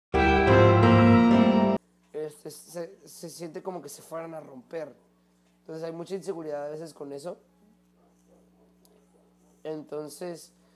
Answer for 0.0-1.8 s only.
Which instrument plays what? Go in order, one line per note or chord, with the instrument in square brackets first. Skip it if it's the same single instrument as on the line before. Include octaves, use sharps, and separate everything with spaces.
[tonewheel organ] D2 A#4 F#5 [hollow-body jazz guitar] G3 G4 [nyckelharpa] E4 G5
[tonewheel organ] G#2 B5 E6 [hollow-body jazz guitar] F3 C4 [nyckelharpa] C5
[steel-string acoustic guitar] A#3 [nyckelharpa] A#5
[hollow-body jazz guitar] G3 C4 E4 [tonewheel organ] A3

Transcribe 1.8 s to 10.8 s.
este, se, se siente como que se fueran a romper. Entonces hay mucha inseguridad a veces con eso. Entonces,